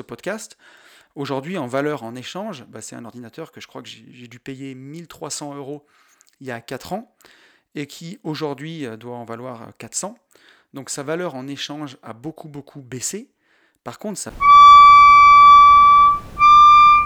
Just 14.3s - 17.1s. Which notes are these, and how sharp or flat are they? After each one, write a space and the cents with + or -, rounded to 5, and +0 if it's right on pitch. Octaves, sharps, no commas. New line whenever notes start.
D6 -25
D6 +20